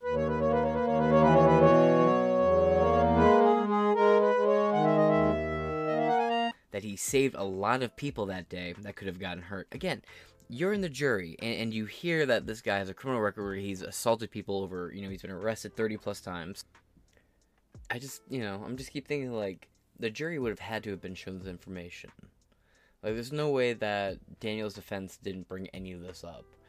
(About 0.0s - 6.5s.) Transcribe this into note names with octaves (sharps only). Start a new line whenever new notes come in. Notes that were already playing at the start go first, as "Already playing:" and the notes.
D#2 B4
C#5
B4
A#3 C#5
B4
C#5
B4
D#2
C#5
B4
C#5
E3 B4
C#5
B4
B2 C#5
F#3
E2
A#3
G#3 B4
G#4
G#3
G#4
G#3 A#4
B4
G#3
C#5
D#3 F#5
E5
D#5
D#2 E5
D#3
A#3 D#5
E5
F#5
G#5
A#5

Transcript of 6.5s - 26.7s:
that he saved a lot of people that day that could have gotten hurt." Again, you're in the jury and, and you hear that this guy has a criminal record where he's assaulted people over, you know, he's been arrested 30 plus times. I just, you know, I'm just keep thinking like the jury would have had to have been shown this information. Like, there's no way that Daniel's defense didn't bring any of this up.